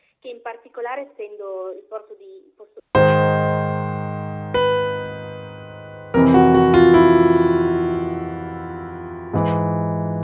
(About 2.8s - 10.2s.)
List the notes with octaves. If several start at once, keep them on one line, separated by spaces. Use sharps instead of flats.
G#2 D#3 C5
B4
F2 C3 E3 A#4
F#4
F#4
F4
E4
G#2 E3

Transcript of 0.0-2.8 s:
che in particolare essendo il porto di,